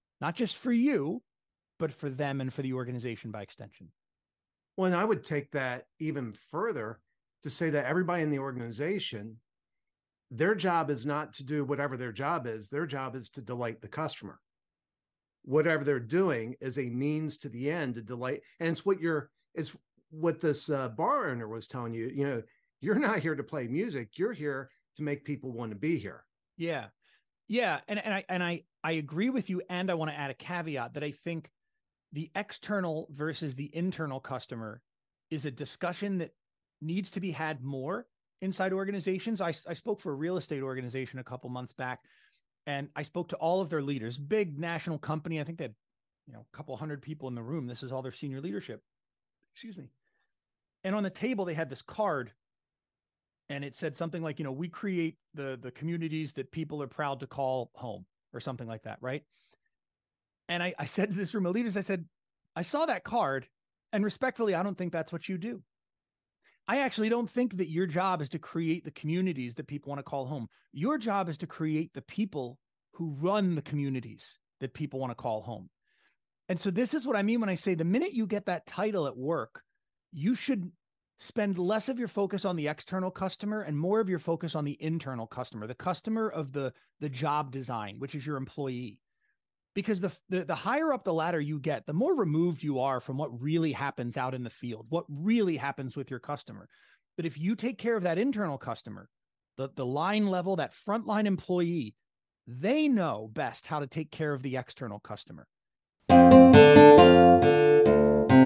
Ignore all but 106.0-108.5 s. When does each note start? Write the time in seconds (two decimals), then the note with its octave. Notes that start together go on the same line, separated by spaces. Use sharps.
106.09 F2 C4
106.31 C4
106.53 D3 D4
106.76 D4
106.98 F2 F4
107.42 D3
107.86 D2
108.29 C3